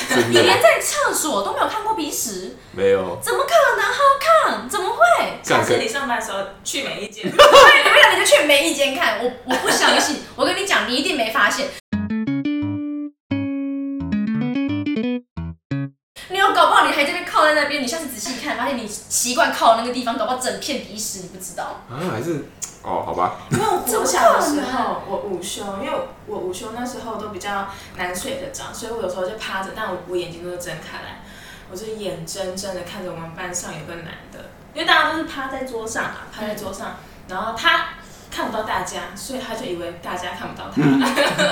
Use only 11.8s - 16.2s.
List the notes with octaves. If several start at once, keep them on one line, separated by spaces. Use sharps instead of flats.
F#2 G#3
A3
C#3 C#4
D4
G#2
G#2 C#4
E2
G#3
A3
D3
B3
C#4
G#2 D4
D4
A3
B3
E2
C#3